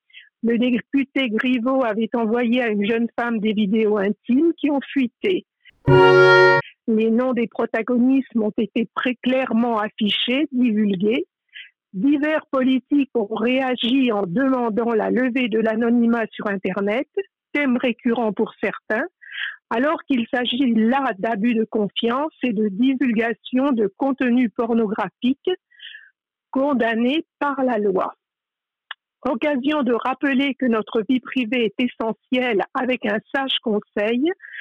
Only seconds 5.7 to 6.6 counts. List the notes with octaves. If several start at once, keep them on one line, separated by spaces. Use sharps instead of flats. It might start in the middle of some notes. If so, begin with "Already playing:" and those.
C#3 C#4 F#4 A#4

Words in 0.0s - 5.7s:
Le député Griveaux avait envoyé à une jeune femme des vidéos intimes qui ont fuité.